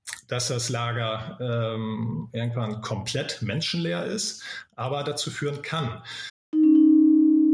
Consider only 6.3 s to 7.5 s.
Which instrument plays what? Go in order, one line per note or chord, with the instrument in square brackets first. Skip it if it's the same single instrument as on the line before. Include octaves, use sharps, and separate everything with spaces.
[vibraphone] D#4
C#4
D#4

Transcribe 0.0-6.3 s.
dass das Lager ähm, irgendwann komplett menschenleer ist, aber dazu führen kann